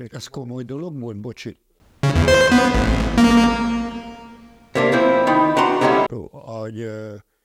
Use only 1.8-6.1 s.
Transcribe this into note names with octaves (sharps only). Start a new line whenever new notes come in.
C#3
E2
C5
B3
A1
A#3
C3 A#3 D4
F3 C4 E4
D#3 D#4 B5
D4 F#4 A#5 C6
D3 G3 G#3 C4 C#4 E4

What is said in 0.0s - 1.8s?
Ez komoly dolog volt, bocsi,